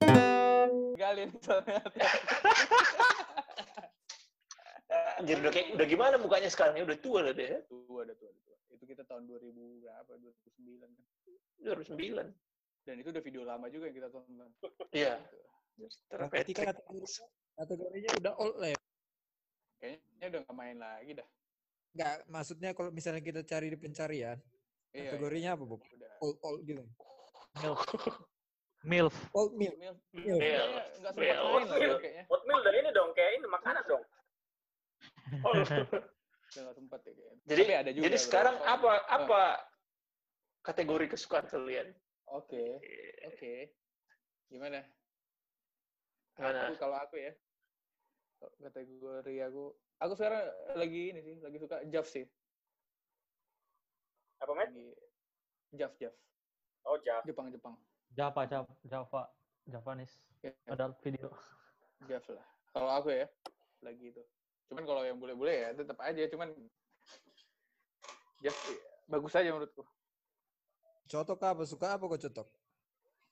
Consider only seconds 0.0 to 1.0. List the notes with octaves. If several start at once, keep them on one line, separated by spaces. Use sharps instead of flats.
D#4
C3
B3